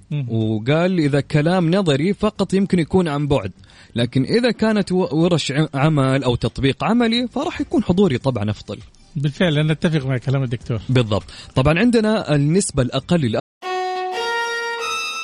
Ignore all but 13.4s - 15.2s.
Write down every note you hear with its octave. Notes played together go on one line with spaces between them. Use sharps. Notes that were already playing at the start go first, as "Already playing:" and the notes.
F#4
A#4 A#5
D#6 E6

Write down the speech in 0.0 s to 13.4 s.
وقال إذا كلام نظري فقط يمكن يكون عن بعد لكن إذا كانت ورش عمل أو تطبيق عملي فراح يكون حضوري طبعا أفضل. بالفعل أنا أتفق مع كلام الدكتور. بالضبط. طبعا عندنا النسبة الأقل اللي